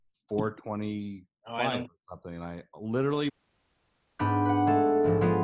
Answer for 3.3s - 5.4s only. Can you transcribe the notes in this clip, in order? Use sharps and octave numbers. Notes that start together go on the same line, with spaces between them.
G#2 B3 D4 B5 G6
B4 F#5
G#3 A3 A4
A#1 G#2 F3
F3 G#3 B3 F4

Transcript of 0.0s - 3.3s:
420 oh, something, and I literally